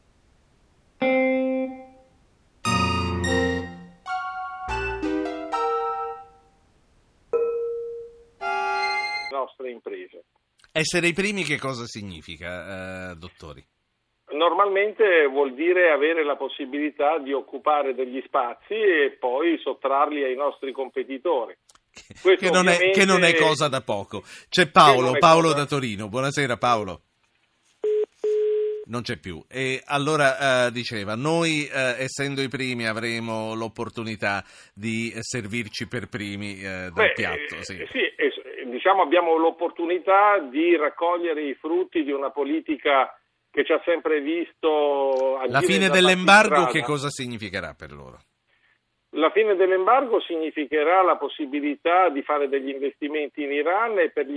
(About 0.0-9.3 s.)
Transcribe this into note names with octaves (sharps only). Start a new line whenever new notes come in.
C4
F2 A#2 F#3 A#5 D#6
C4 A#4 A#6
F#5 C#6 F6
A#1 G4 A5 F#6 E7
D#4 G4 B4
E5 F5
A#4 G5 A#5 E6
A#4
G4 F5 G#5
C7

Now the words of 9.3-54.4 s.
nostre imprese. Essere i primi che cosa significa, eh, dottori? Normalmente vuol dire avere la possibilità di occupare degli spazi e poi sottrarli ai nostri competitori. Questo Che non, è, che non è cosa da poco. C'è Che Paolo, Paolo da Torino. Buonasera Paolo. Non c'è più. E allora eh, diceva, noi eh, essendo i primi avremo l'opportunità di servirci per primi eh, dal Beh, piatto. eh, Sì. sì, eh, diciamo abbiamo l'opportunità di raccogliere i frutti di una politica che ci ha sempre visto La fine dell'embargo che cosa significherà per loro? La fine dell'embargo significherà la possibilità di fare degli investimenti in Iran e per gli